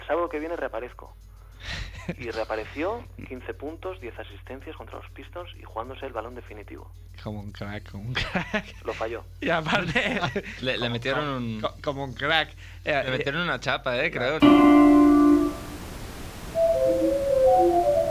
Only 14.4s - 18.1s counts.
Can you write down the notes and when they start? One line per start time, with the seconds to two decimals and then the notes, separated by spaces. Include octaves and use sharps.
14.42 D4 F4 F#4 E5 C6
16.55 E5
16.74 C5
16.88 E4
17.01 C#5
17.15 C#5
17.29 C5
17.45 F#5
17.57 F4
17.70 F5
17.83 D5
17.94 E5